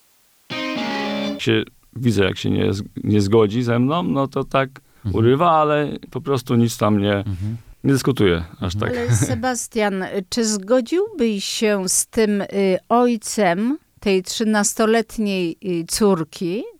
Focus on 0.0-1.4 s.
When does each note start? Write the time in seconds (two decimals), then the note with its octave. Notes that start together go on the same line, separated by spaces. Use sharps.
0.51 C4 D#4
0.77 G#3 A#3 C#4
0.90 G4 G#4
1.06 D5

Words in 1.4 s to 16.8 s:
się, widzę, jak się nie, nie zgodzi ze mną, no to tak urywa, ale po prostu nic tam nie, Mhm. nie dyskutuje aż tak. Ale Sebastian, czy zgodziłbyś się z tym y, ojcem tej trzynastoletniej y, córki,